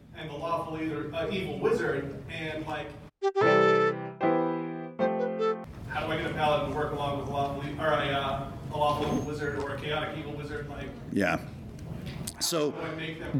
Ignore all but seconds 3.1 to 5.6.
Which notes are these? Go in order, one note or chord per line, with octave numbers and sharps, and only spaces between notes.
G4
G4
C3 E3 G3 A4
E3 B3 E4 G4 C5
F3 A3 C4 G4 C5
B4
A4